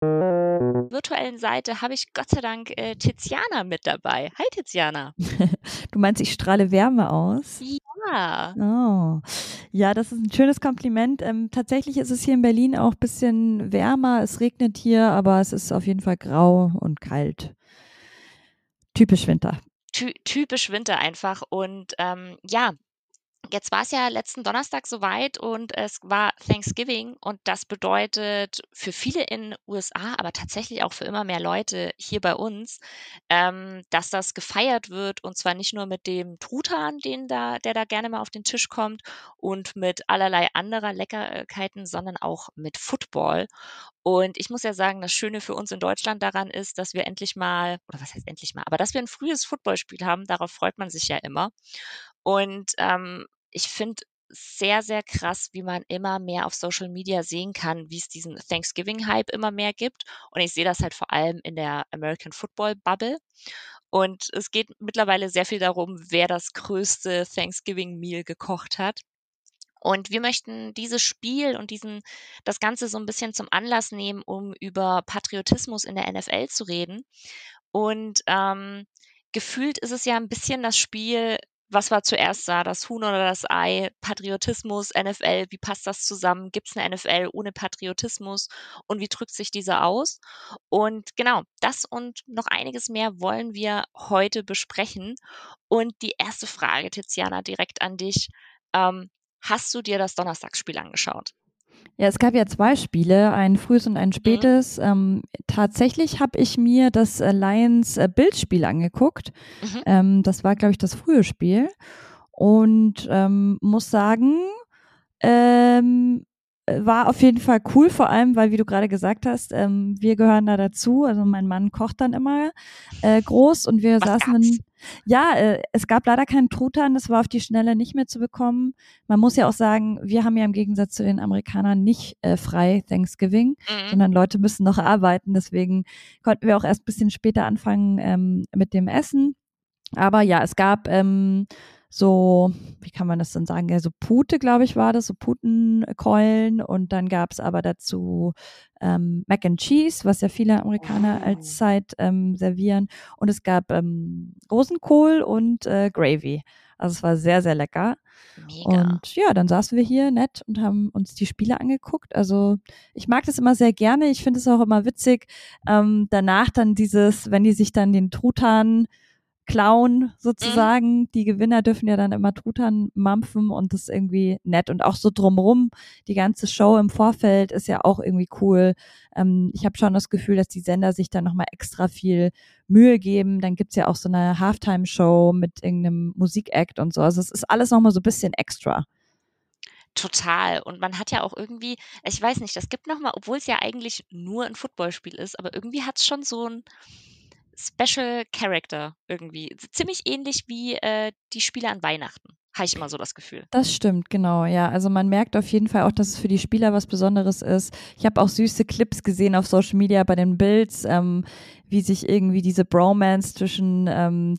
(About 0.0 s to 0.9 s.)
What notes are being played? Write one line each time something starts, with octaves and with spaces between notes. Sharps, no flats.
D#3
F#3
F3
B2
B2